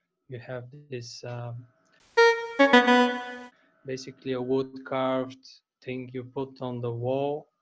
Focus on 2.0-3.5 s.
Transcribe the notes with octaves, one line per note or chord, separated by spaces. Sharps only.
A#4
C#4
B3
B3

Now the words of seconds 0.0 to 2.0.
you have this um,